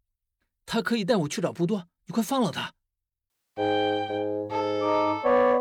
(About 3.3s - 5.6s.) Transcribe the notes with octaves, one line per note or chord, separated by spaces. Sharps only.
G#2 G5
G#2
G#2 A4
D#4 D6
B3 C#5 D5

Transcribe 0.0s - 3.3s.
：“他可以带我去找布多，你快放了他！”